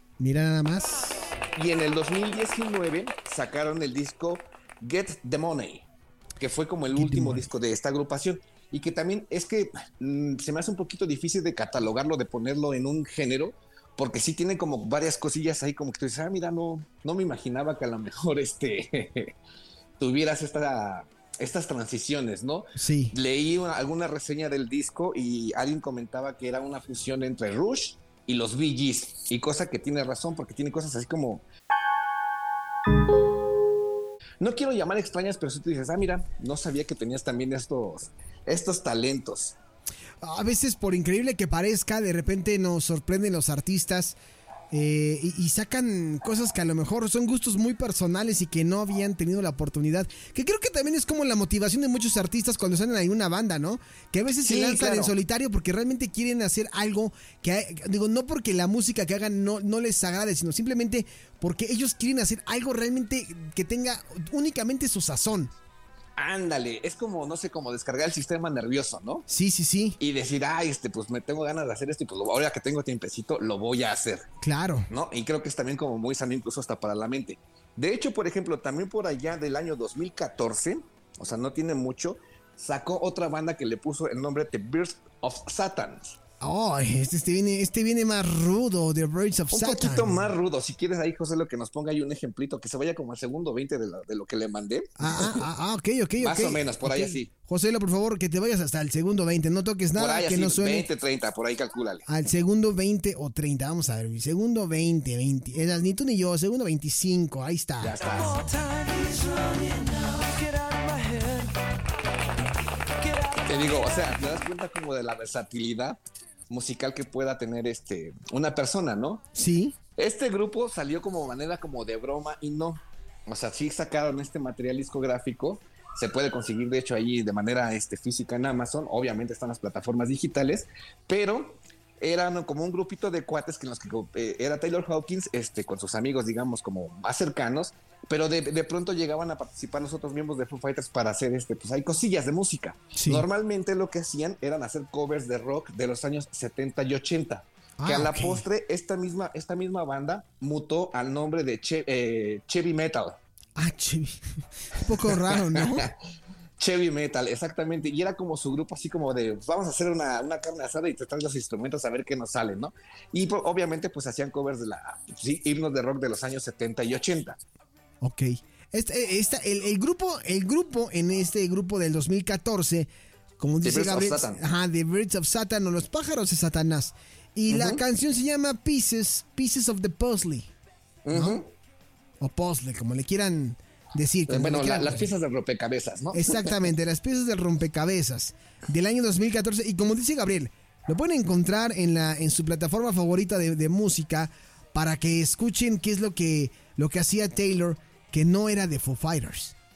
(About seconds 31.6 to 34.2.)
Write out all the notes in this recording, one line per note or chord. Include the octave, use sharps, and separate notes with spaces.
G#5 A5 C#6 F#6 G6
B1 D3 G#3 B5 D#6 A6
G#4 C5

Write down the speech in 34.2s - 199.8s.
no quiero llamar extrañas, pero si tú dices, ah, mira, no sabía que tenías también estos, estos talentos. A veces, por increíble que parezca, de repente nos sorprenden los artistas eh, y, y sacan cosas que a lo mejor son gustos muy personales y que no habían tenido la oportunidad. Que creo que también es como la motivación de muchos artistas cuando salen en una banda, ¿no? Que a veces se lanzan claro. en solitario porque realmente quieren hacer algo que, digo, no porque la música que hagan no, no les agrade, sino simplemente porque ellos quieren hacer algo realmente que tenga únicamente su sazón. Ándale, es como, no sé, como descargar el sistema nervioso, ¿no? Sí, sí, sí, Y decir, ay, este, pues me tengo ganas de hacer esto y pues ahora que tengo tiempecito, lo voy a hacer. claro. ¿no? Y creo que es también como muy sano incluso hasta para la mente. De hecho, por ejemplo, también por allá del año 2014, o sea, no tiene mucho, sacó otra banda que le puso el nombre The Birds of Satan. Oh, este, este viene, este viene más rudo, The Birds of Un Satan. poquito más rudo. Si quieres ahí, José, lo que nos ponga ahí un ejemplito, que se vaya como al segundo 20 de, la- de lo que le mandé. Ah, ah, ah, ah, ok, ok, Más o menos, por ahí así. José, por favor, que te vayas hasta el segundo 20. No toques por nada ahí que así, no suene 20, 30, por ahí calcúlale. al segundo 20 o 30. Vamos a ver, segundo 20, 20. Eras ni tú ni yo, segundo 25. Ahí está. Ya está. Te digo, o sea, te das cuenta como de la versatilidad musical que pueda tener este una persona, ¿no? Sí. Este grupo salió como manera como de broma y no. O sea, sí sacaron este material discográfico. Se puede conseguir, de hecho, ahí de manera este, física en Amazon. Obviamente están las plataformas digitales, pero eran como un grupito de cuates que en los que eh, era Taylor Hawkins este, con sus amigos, digamos, como más cercanos, pero de, de pronto llegaban a participar los otros miembros de Foo Fighters para hacer este, pues hay cosillas de música. Sí. Normalmente lo que hacían eran hacer covers de rock de los años 70 y 80 que Ah, a la ok. postre esta misma, esta misma banda mutó al nombre de Che- eh, Chevy Metal. Ah, che, un poco raro, ¿no? Chevy Metal, exactamente. Y era como su grupo, así como de vamos a hacer una, una carne asada y traes los instrumentos a ver qué nos salen, ¿no? Y pues, obviamente, pues hacían covers de la sí, himnos de rock de los años 70 y 80. Ok. Este, esta- el, el grupo, el grupo en este grupo del 2014, como The dice of Gabriel, Satan. ajá, The Birds of Satan o los pájaros de Satanás. Y la canción se llama Pieces, Pieces of the Puzzle. Ujú. O Puzzle, como le quieran decir. como bueno, la- las piezas de rompecabezas, ¿no? Exactamente, las piezas del rompecabezas del año 2014. Y como dice Gabriel, lo pueden encontrar en, la, en su plataforma favorita de, de música para que escuchen qué es lo que, lo que hacía Taylor, que no era de Foo Fighters.